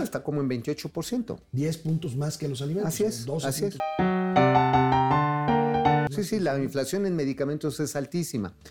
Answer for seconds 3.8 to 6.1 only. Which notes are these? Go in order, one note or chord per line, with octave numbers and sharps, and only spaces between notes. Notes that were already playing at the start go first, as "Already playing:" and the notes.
Already playing: D#5 G5
F#3
C3 D5 F#5
F#5 A5
C3 F#5 A5
G5 A#5
D3 A5 C6
A#3 G5 A#5
G5
D3 F#5 A5